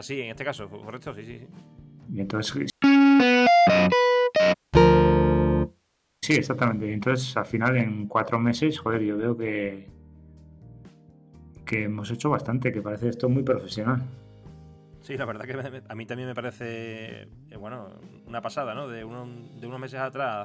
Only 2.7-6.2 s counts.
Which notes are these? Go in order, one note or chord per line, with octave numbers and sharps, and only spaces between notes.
C#4
B3
F5
F#2 D#5
B4
F#2 D#5
D2 F3 A#4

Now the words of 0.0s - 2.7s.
sí, en este caso, correcto, sí, sí. Y entonces,